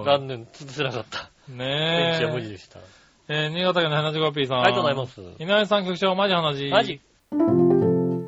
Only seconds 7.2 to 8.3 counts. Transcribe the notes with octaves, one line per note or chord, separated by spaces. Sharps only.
D4
E4
C3 F3 F4
F4
G4
C3 F3 A4